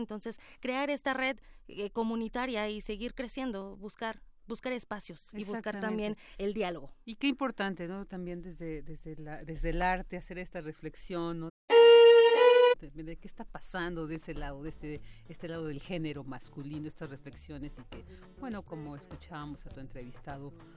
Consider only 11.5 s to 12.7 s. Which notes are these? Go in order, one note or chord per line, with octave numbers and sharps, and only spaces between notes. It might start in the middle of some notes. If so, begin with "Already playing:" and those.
A#4
B4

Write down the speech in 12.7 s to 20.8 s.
De, qué está pasando de ese lado, de este, este lado del género masculino, estas reflexiones y que, bueno, como escuchábamos a tu entrevistado,